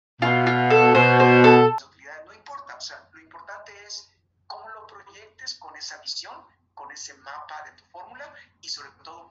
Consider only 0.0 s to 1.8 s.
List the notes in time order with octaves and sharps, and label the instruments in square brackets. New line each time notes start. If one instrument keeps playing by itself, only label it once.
[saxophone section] B2 [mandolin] F4
[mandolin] F4
A4
[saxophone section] B2 [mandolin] C5
[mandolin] C5
A4